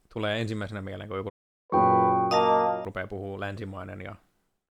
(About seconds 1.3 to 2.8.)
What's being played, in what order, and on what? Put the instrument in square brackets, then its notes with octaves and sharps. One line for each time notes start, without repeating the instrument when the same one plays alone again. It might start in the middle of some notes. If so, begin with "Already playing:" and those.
[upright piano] F#2 A#2 [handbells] G#4 G5 C#6 [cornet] B4
[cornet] A#3 [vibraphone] D#5 F5 A5 [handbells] D#6 A#6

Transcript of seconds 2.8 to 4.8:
rupeaa puhua länsimainen ja